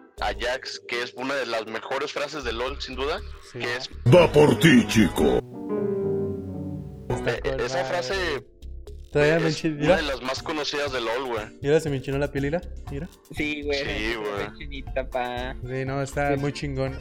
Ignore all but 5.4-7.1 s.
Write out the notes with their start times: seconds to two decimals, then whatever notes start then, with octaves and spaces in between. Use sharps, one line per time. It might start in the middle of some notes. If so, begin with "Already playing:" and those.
Already playing: B2
5.52 G3 A#3 D4
5.69 G#3
5.77 G#1 G3
6.00 G2 D#3 G#3 B3
6.25 F#2
6.49 F#3
6.54 D3
6.74 C2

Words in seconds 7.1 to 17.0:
Eh, esa frase Todavía me es una de las más conocidas de LOL, güey. mira, se me enchinó la piel, mira. mira. Sí, güey. Sí, güey. chinita, pa. Sí, no, está Sí. muy chingón.